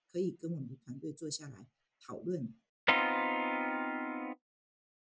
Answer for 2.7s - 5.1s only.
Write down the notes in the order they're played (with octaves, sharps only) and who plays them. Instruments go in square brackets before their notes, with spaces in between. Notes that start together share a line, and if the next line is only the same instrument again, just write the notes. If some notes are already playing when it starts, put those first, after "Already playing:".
[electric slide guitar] B3 C4 D#4 F4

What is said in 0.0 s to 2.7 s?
可以跟我们的团队坐下来讨论，